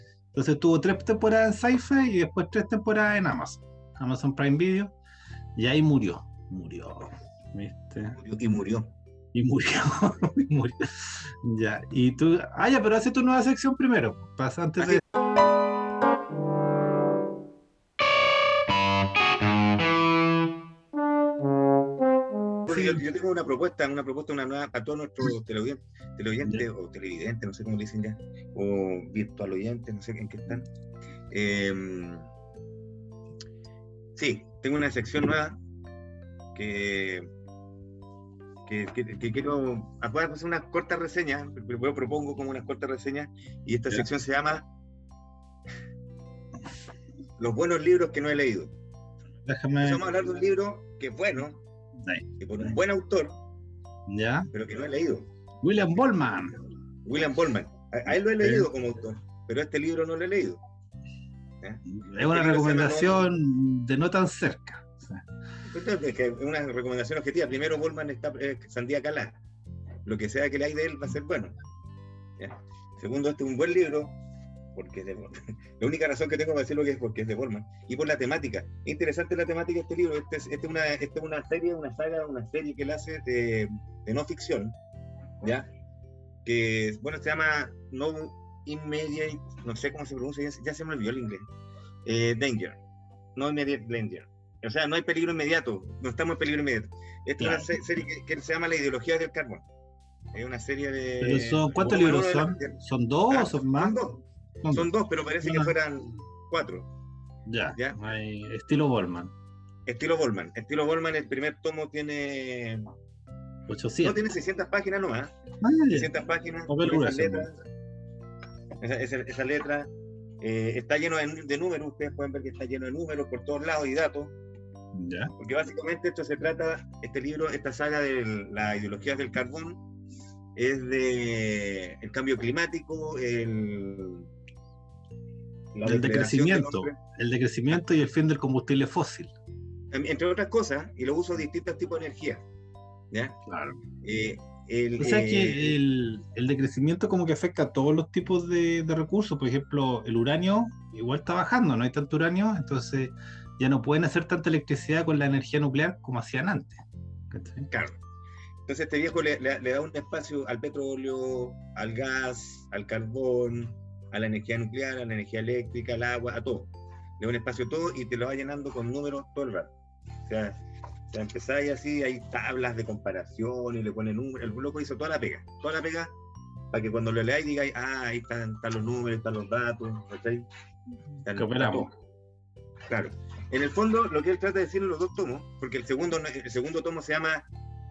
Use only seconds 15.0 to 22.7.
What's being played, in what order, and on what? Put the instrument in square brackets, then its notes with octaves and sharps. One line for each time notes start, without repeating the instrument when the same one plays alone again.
[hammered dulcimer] G#3 B3
[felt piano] D5 B5
[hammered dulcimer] A#3 C#4 C5
[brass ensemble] D3 E3 F#3 G3
[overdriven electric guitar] C#5 D5
G2 B5
F#4 G#4
G#2
E3
[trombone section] D4
C#3
C4
G#3